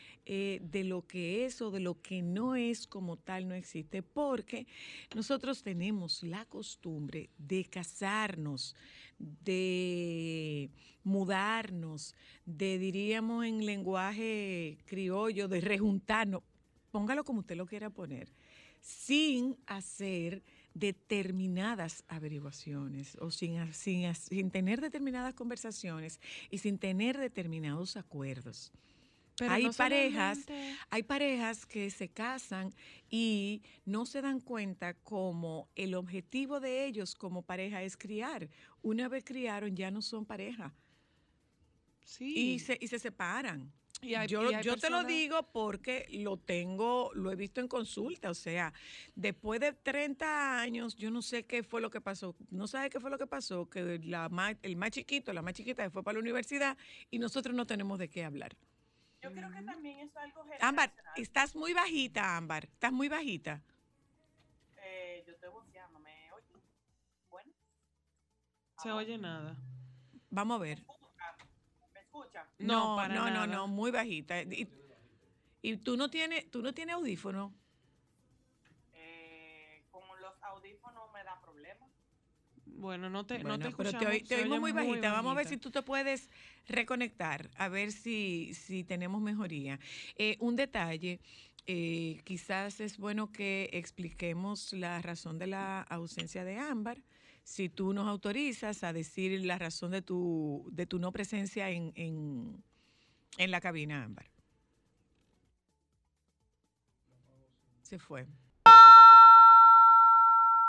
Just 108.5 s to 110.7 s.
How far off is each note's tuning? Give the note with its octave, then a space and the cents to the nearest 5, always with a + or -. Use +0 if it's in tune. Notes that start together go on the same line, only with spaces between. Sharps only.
A#5 -35 E6 +45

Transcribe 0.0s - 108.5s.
eh, de lo que es o de lo que no es como tal no existe, porque nosotros tenemos la costumbre de casarnos, de mudarnos, de, diríamos en lenguaje criollo, de rejuntarnos, póngalo como usted lo quiera poner, sin hacer determinadas averiguaciones o sin, sin, sin tener determinadas conversaciones y sin tener determinados acuerdos. Pero hay no parejas, solamente- hay parejas que se casan y no se dan cuenta como el objetivo de ellos como pareja es criar. Una vez criaron ya no son pareja Sí. y se, y se separan. Y hay- yo y hay yo te lo digo porque lo tengo, lo he visto en consulta. O sea, después de 30 años, yo no sé qué fue lo que pasó. No sabe qué fue lo que pasó, que la más- el más chiquito, la más chiquita se fue para la universidad y nosotros no tenemos de qué hablar. Yo creo que también es algo Ámbar, estás muy bajita, Ámbar. Estás muy bajita. Eh, yo estoy voceando, ¿me oye? Bueno. Se oye nada. Vamos a ver. No, No, para no, no, nada. no, muy bajita. Y, y tú no tienes, tú no tienes audífono. Eh, con los audífonos me da problemas. Bueno, no te, no Bueno, te pero te, te oímos muy bajita. Vamos a ver si tú te puedes reconectar, a ver si, si tenemos mejoría. Eh, un detalle, eh, quizás es bueno que expliquemos la razón de la ausencia de Ámbar. Si tú nos autorizas a decir la razón de tu, de tu no presencia en, en, en la cabina, Ámbar. Se fue.